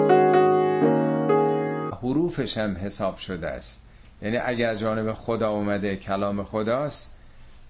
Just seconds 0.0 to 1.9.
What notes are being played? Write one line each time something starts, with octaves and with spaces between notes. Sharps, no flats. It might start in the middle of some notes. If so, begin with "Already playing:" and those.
Already playing: D#3 G#3 C#4 G#4
F#4
F#4
D#3 A#3 C#4
G#4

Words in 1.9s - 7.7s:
حروفش هم حساب شده است. یعنی اگه از جانب خدا اومده کلام خداست